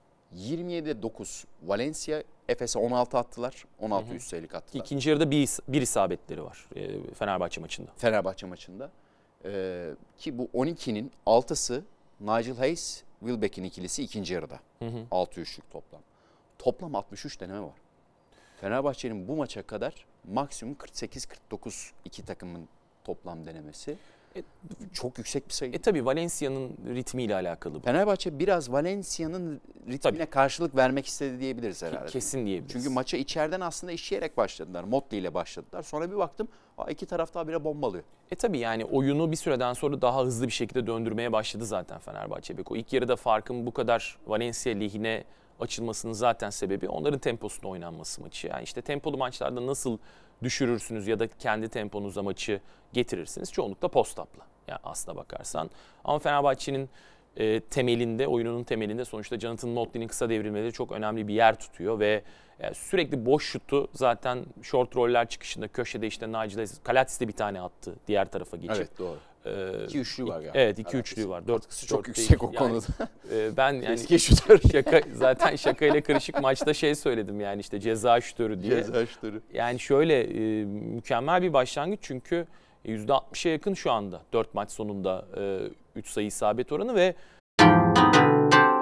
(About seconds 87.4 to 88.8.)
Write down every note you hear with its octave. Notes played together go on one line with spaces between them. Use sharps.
E2 G#2 F3 G4 G5
B3 C4 D#4
B2 D3 C4 B4
C4 G4 C5 F#5 A5